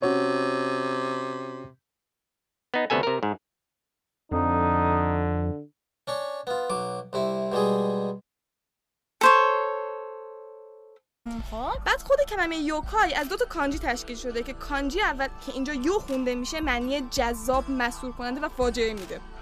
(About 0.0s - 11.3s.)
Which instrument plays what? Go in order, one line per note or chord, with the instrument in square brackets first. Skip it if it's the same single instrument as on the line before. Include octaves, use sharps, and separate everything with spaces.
[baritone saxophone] C3 [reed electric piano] C#4 F#4 C#5
[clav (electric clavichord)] B3 D#4
D2 C3 B3 A4 G#5
C3 A#4
G#2
[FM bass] F2 [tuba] D3 [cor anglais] D#4
[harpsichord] C#4 D4 C#5
B3 F4
B1 F#3 D6
C2 C3 E4
B2 G3 G#3 G#4
[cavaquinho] A4 C5 C#5